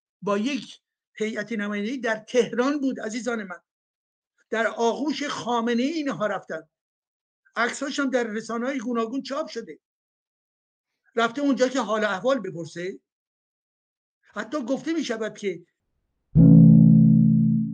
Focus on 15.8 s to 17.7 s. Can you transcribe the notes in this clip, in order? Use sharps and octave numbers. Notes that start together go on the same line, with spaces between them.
C3 E3 A3 C#4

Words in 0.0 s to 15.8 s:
با یک هیئت نمایندگی در تهران بود عزیزان من. در آغوش خامنه اینها رفتن. عکساش هم در رسانه های گوناگون چاپ شده. رفته اونجا که حال احوال بپرسه. حتی گفته می شود که